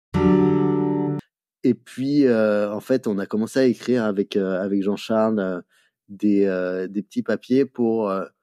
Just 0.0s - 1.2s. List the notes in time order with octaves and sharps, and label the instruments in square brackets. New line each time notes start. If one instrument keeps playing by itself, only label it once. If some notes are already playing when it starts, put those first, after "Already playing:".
[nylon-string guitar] D3 F#3 G3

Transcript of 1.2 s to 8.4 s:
et puis euh, en fait on a commencé à écrire avec avec Jean-Charles des des petits papiers pour